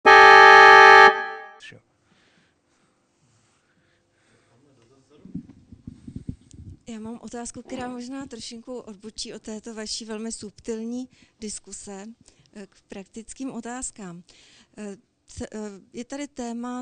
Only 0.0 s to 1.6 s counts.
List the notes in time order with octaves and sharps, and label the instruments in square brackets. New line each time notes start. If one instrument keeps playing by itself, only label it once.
[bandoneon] G4 A4 D#5 G#5